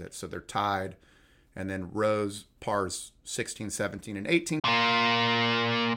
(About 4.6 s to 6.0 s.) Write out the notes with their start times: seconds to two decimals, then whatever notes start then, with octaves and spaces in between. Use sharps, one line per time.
4.65 A#2 A#3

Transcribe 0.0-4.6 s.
it. So they're tied. And then Rose pars 16, 17, and 18.